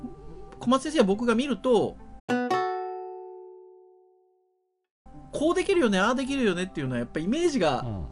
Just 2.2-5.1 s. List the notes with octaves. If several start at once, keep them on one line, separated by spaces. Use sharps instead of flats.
B3
F#4 A4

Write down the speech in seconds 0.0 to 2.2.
小松先生は僕が見ると